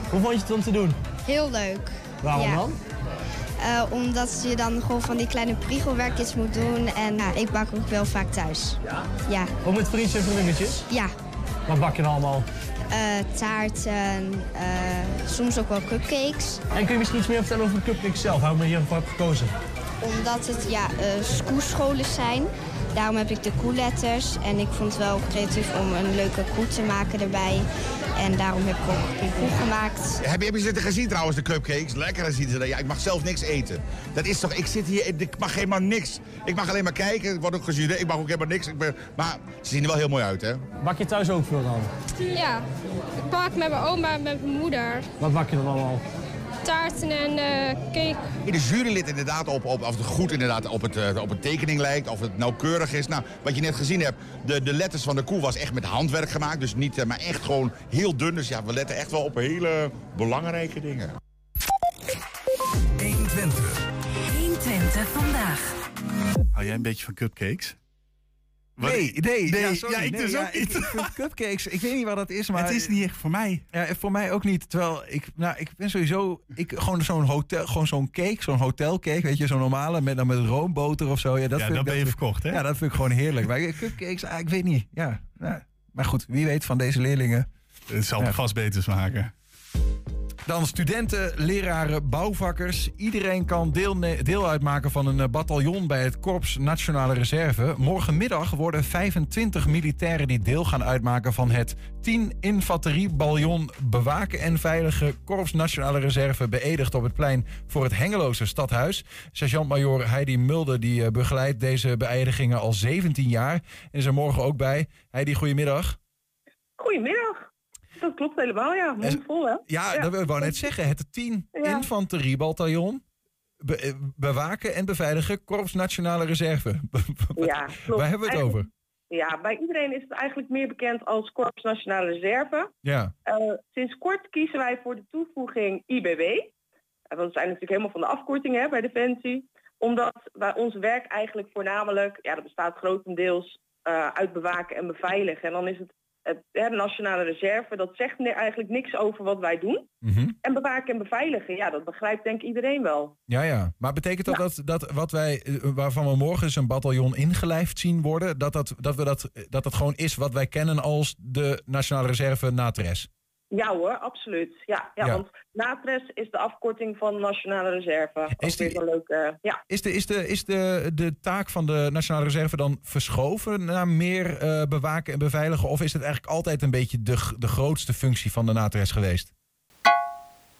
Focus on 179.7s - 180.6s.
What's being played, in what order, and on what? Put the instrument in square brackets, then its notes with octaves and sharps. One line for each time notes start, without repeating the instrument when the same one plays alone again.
[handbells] F5 G#5 C#6 F#6 B6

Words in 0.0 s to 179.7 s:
Hoe vond je het om te doen? Heel leuk. Waarom Ja. dan? Eh, omdat je dan gewoon van die kleine priegelwerkjes moet doen. En nou, ik bak ook wel vaak thuis. Ja? Ja. Ook met vriendjes en vriendinnetjes? Ja. Wat bak je dan allemaal? Eh, taarten, eh, soms ook wel cupcakes. En kun je misschien iets meer vertellen over de cupcake zelf? Waarom je hiervoor gekozen? Omdat het ja, eh koescholen zijn. Daarom heb ik de koeletters. En ik vond het wel creatief om een leuke koe te maken erbij. En daarom heb ik ook gemaakt. Heb je, heb je ze gezien trouwens, de cupcakes? Lekker zien ze dat. Ja, ik mag zelf niks eten. Dat is toch, ik zit hier, ik mag helemaal niks. Ik mag alleen maar kijken, ik word ook gejureerd, ik mag ook helemaal niks. Ik ben, maar ze zien er wel heel mooi uit, hè? Bak je thuis ook veel dan? Ja, ik bak met mijn oma en met mijn moeder. Wat bak je dan allemaal? Taarten en eh, cake. De jury let inderdaad op, op of het goed inderdaad op, het, eh, op een tekening lijkt, of het nauwkeurig is. Nou, wat je net gezien hebt, de, de letters van de koe was echt met handwerk gemaakt. Dus niet, eh, maar echt gewoon heel dun. Dus ja, we letten echt wel op hele belangrijke dingen. 120. 120 vandaag. Hou jij een beetje van cupcakes? Nee, nee, nee. Ja, sorry. Ja, ik Nee, dus ja, ook niet. Ik, ik vind cupcakes, ik weet niet wat dat is, maar... Het is niet echt voor mij. Ja, voor mij ook niet. Terwijl ik, nou, ik ben sowieso, ik, gewoon zo'n hotel, gewoon zo'n cake, zo'n hotelcake, weet je, zo'n normale, met, dan met roomboter of zo. Ja, dat Ja, vind dan ik, ben je dat- verkocht, hè? Ja, dat vind ik gewoon heerlijk. Maar cupcakes, ah, ik weet niet. Ja, ja. Maar goed, wie weet van deze leerlingen. Het zal vast beter smaken. Dan studenten, leraren, bouwvakkers. Iedereen kan deel, deel uitmaken van een eh, bataljon bij het Korps Nationale Reserve. Morgenmiddag worden 25 militairen die deel gaan uitmaken van het 10 infanteriebaljon bewaken en veilige Korps Nationale Reserve beëdigd op het plein voor het Hengeloze stadhuis. Sergeant-majoor Heidi Mulder die eh, begeleidt deze beëdigingen al 17 jaar en is er morgen ook bij. Heidi, goedemiddag. Goedemiddag. Dat klopt helemaal, ja. Mondvol, hè? Ja, dat wil ik net zeggen. Het 10 Ja. infanteriebataljon. Be- eh, bewaken en beveiligen Korps Nationale Reserve. Ja, klopt. Waar hebben we het over? Ja, bij iedereen is het eigenlijk meer bekend als Korps Nationale Reserve. Ja. Eh, sinds kort kiezen wij voor de toevoeging IBW. Eh, want we zijn natuurlijk helemaal van de afkorting hè, bij Defensie. Omdat wij ons werk eigenlijk voornamelijk, ja dat bestaat grotendeels eh, uit bewaken en beveiligen. En dan is het, de Nationale Reserve, dat zegt eigenlijk niks over wat wij doen. Mhm. En bewaken en beveiligen, ja dat begrijpt denk ik iedereen wel. Ja, ja. Maar betekent dat, dat dat wat wij, eh, waarvan we morgen eens een bataljon ingelijfd zien worden, dat dat, dat, we dat, dat dat gewoon is wat wij kennen als de Nationale Reserve NATRES? Ja hoor, absoluut. Ja, ja, Ja. want NATRES is de afkorting van Nationale Reserve. Is die- leuke, ja. Is, de, is, de, is de, de taak van de Nationale Reserve dan verschoven naar meer eh, bewaken en beveiligen? Of is het eigenlijk altijd een beetje de, de grootste functie van de NATRES geweest?